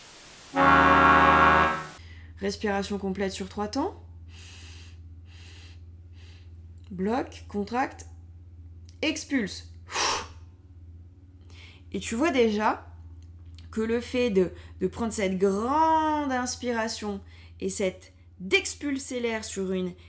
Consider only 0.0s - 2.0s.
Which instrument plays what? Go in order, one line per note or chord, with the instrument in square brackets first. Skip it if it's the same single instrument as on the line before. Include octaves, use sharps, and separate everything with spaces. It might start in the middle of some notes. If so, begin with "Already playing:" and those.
[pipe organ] D#2 F#3 [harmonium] C#4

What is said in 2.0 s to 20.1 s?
respiration complète sur trois temps. Bloque, contracte, expulse. Et tu vois déjà que le fait de, prendre cette grande inspiration et cette d'expulser l'air sur une